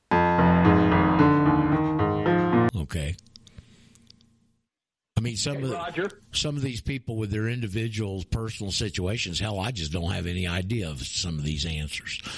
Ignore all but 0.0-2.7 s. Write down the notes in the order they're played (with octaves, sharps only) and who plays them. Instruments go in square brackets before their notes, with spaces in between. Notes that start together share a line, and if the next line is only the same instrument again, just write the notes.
[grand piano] F2
F1
G#2
G#1
D3
D#2
D#3
G#2
F3
A#2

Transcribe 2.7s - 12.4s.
Okay. I mean, some Hey, of the, Roger. some of these people with their individual personal situations. Hell, I just don't have any idea of some of these answers.